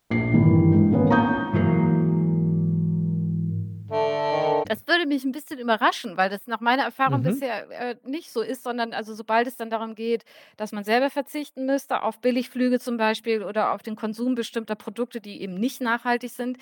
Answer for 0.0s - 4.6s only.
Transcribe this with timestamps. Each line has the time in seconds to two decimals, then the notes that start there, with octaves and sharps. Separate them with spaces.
0.10 A#1 C7
0.33 G2 D#3 E3
0.74 G#2
0.91 D#3 A#3 B3 C#4
1.10 A#5 C#6 D#6 G6
1.53 G#2 E3 F#3 A#3
3.91 D3 A3
4.32 D#3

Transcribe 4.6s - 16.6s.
Das würde mich ein bisschen überraschen, weil das nach meiner Erfahrung mhm. bisher äh, nicht so ist, sondern also sobald es dann darum geht, dass man selber verzichtet, verzichten müsste, auf Billigflüge zum Beispiel oder auf den Konsum bestimmter Produkte, die eben nicht nachhaltig sind,